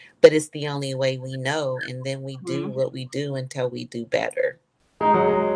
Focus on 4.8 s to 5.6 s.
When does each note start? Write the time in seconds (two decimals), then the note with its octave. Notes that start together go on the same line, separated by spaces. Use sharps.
5.01 G#3 D#4
5.14 F#3
5.27 G#3